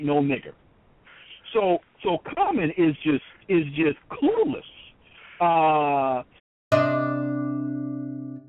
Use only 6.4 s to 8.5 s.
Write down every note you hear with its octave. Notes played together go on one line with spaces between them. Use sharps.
C3 D4 D#5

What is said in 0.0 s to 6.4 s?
no nigger. So so Common is just is just clueless. Uh